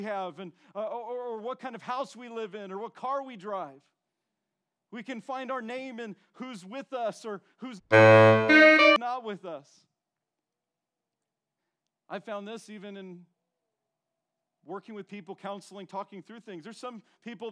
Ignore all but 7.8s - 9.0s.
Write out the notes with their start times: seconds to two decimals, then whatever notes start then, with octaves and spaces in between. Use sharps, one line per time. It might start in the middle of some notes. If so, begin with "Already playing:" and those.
7.92 A2
8.49 D#4
8.79 D5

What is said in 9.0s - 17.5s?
not with us. I found this even in working with people, counseling, talking through things. There's some people